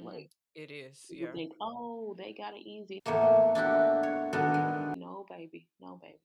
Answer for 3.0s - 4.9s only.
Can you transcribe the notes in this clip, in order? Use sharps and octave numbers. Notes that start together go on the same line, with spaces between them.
E2 A2 A3 A#3
D4 E4 F#4 G4
C#5
D#3 B3 D4 F#4 A4
G#3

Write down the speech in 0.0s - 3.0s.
Like, it is. People yeah. think, oh, they got it easy.